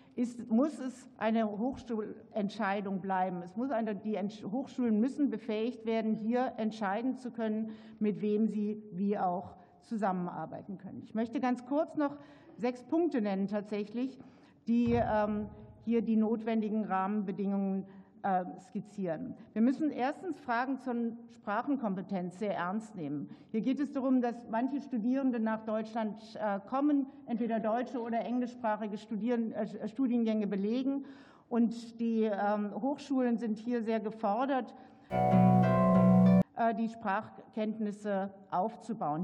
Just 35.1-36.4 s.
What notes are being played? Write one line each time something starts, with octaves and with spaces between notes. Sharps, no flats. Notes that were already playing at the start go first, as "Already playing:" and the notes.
Already playing: B1 D5 E5 F#5
B2 F#3 B3
B1 C5 E5
B2 F#3 B3
D5